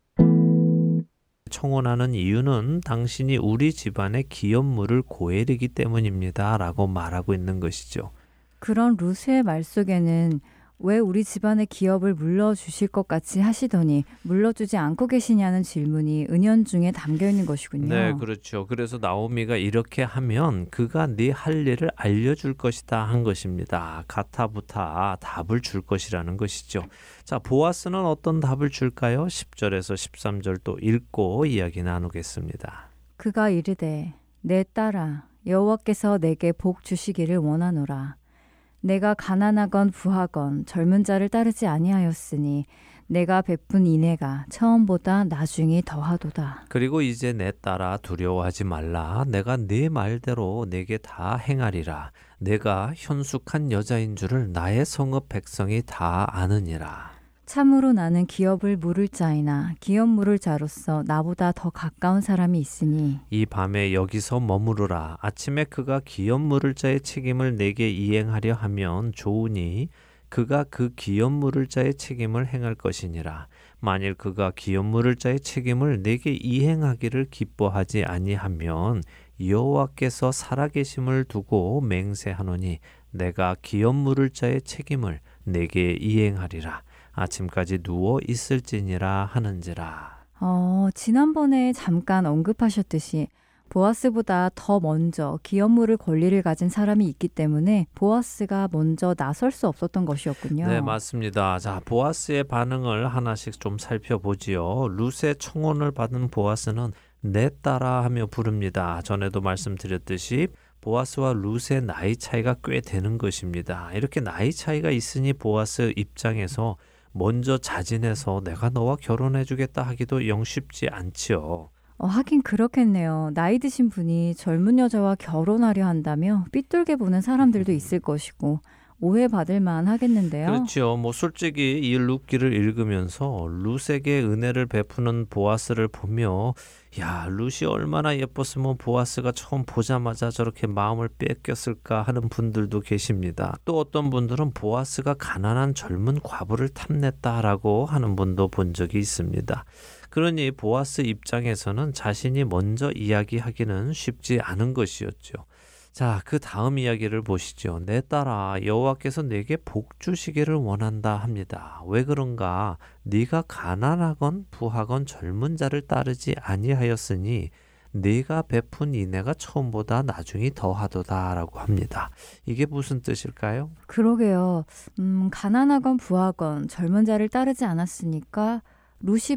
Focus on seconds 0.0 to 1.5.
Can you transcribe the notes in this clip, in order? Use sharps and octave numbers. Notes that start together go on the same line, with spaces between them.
E3 A3 B3